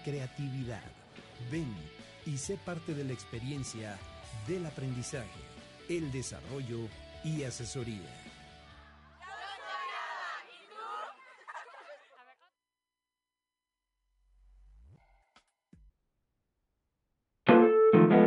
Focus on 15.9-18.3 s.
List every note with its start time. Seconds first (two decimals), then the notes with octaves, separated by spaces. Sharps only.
17.49 A#3 F4 A4 B4 C5
17.62 A4
17.93 D#3 F3 A3
18.10 F3 G#3 A3 B3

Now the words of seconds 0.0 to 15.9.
creatividad. Ven y sé parte de la experiencia del aprendizaje, el desarrollo y asesoría.